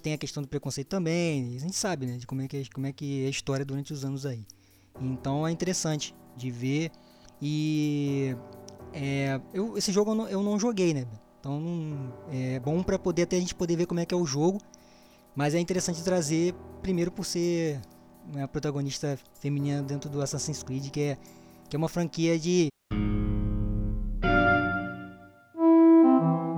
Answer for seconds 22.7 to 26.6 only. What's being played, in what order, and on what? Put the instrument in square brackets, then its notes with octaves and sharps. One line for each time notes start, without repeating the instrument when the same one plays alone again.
[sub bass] D1 [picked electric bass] A#1 G#2
[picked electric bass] G2 B2 F#3 [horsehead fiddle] D4 F5
[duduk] E4
C4
E3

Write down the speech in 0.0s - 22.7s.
tem a questão do preconceito também. a gente sabe, né? De como é que é, como é que é a história durante os anos aí. Então é interessante de ver e é, eu, esse jogo eu não, eu não joguei, né? Então é bom para poder até a gente poder ver como é que é o jogo mas é interessante trazer, primeiro por ser né, a protagonista feminina dentro do Assassin's Creed, que é, que é uma franquia de